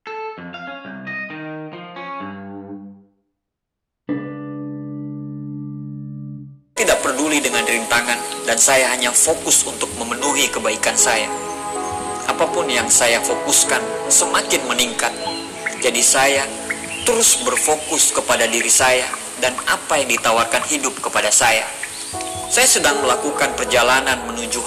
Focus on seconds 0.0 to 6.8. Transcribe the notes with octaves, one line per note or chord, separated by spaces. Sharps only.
A4
F2
F5
C#4
C2
D#5
D#3
F3
C#4
G2
C#2 D4 B4